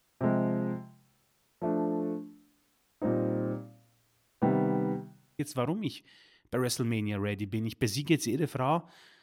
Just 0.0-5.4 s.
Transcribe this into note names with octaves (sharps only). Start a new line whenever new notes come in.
C3 F3 G#3
F3 A3 D4
A#2 G3 C4 D#4
C3 D#3 G3 B3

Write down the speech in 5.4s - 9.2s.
jetzt, warum ich bei WrestleMania ready bin. Ich besiege jetzt jede Frau,